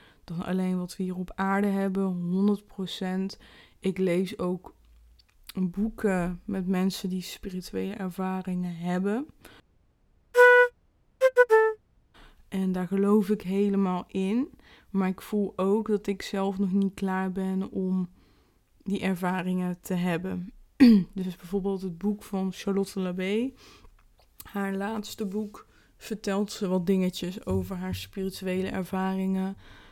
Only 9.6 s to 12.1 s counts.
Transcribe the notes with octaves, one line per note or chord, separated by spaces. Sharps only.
B4
C5
B4
A4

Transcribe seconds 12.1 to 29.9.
En daar geloof ik helemaal in. Maar ik voel ook dat ik zelf nog niet klaar ben om die ervaringen te hebben. dus bijvoorbeeld het boek van Charlotte Labé. Haar laatste boek vertelt ze wat dingetjes over haar spirituele ervaringen.